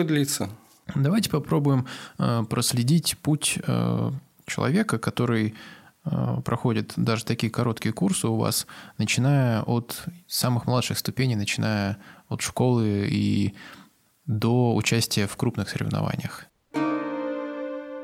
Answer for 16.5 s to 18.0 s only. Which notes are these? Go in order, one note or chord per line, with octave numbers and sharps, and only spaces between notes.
A#3 D4 D#4 A#4 C5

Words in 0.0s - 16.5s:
длится. Давайте попробуем проследить путь человека, который проходит даже такие короткие курсы у вас, начиная от самых младших ступеней, начиная от школы и до участия в крупных соревнованиях?